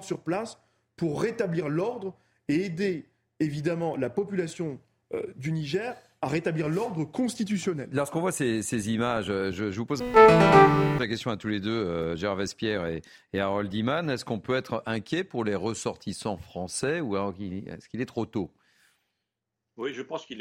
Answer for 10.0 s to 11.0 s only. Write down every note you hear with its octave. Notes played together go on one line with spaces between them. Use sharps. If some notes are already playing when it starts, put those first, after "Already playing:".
Already playing: B3
A3 A4
E3
G3
D3 G4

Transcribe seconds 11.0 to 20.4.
la question à tous les deux, euh, Vespierre et, Harold Iman, est-ce qu'on peut être inquiet pour les ressortissants français ou est-ce qu'il est trop tôt? Oui, je pense qu'il